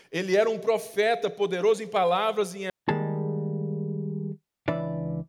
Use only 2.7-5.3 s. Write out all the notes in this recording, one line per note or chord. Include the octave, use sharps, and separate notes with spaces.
D#3 G3 G#3 A#3 G#4 A5
C#2 E3 D4 B4 D5 E5